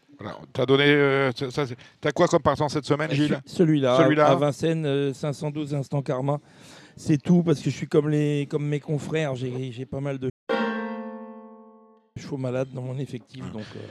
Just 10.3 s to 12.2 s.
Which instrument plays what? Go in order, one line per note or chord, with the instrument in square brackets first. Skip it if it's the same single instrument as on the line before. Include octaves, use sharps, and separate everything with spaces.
[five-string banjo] A3 A#3 A#4 C5